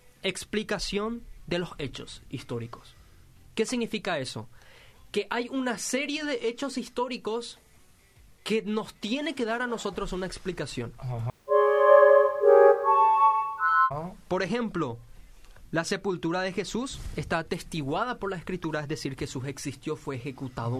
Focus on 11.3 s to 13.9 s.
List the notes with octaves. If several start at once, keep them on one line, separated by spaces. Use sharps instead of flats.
G#4 C#5 D5 C6
G4 G#4 A#4 C#5
A5 C#6
C6 E6 F#6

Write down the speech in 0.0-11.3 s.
explicación de los hechos históricos. ¿Qué significa eso? Que hay una serie de hechos históricos que nos tiene que dar a nosotros una explicación.